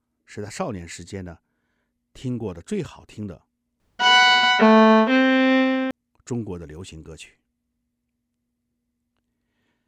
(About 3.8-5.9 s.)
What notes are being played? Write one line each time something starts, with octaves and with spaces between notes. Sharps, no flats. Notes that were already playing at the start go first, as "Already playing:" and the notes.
F#5 B5
A3
C4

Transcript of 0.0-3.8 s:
是他少年时间呢听过的最好听的